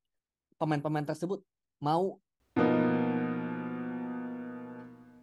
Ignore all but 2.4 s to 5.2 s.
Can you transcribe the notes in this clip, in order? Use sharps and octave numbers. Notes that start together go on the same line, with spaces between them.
B2 F3 A#3 B3 D#4